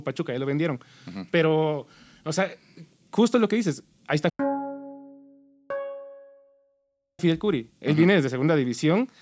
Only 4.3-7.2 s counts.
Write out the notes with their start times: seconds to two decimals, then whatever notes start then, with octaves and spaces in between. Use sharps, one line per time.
4.39 C#4
5.70 C#5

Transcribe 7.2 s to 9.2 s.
Fidel Curi. Él viene desde segunda división